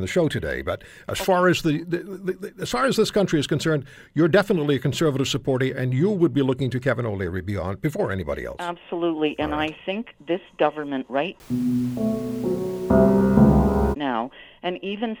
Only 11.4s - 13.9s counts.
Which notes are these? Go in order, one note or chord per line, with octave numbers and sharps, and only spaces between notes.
B2
A3
F#3
C2
C#2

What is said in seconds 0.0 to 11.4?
the show today. But as far as the, the, the, the as far as this country is concerned, you're definitely a conservative supporter, and you would be looking to Kevin O'Leary beyond before anybody else. Absolutely. And I think this government right